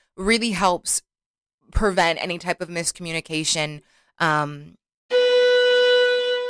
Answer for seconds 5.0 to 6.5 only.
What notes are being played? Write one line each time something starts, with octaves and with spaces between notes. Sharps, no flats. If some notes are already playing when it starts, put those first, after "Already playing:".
B4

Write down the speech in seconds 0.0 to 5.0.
really helps prevent any type of miscommunication um,